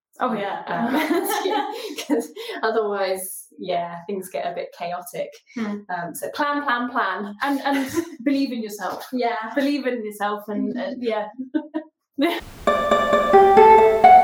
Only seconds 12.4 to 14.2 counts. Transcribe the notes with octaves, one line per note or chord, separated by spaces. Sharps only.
D5
D5
D5
G4
A4
E5
F#5